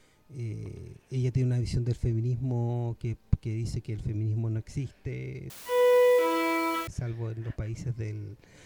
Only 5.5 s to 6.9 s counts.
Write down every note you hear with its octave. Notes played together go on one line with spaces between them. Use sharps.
B4
E4